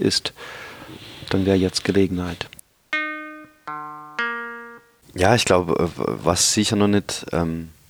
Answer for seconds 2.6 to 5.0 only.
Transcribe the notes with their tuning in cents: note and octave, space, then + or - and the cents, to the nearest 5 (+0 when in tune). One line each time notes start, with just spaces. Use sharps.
D#4 -30
D3 +40
A#3 +10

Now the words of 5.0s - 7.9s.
Ja, ich glaube, äh, was sicher noch nicht, ähm,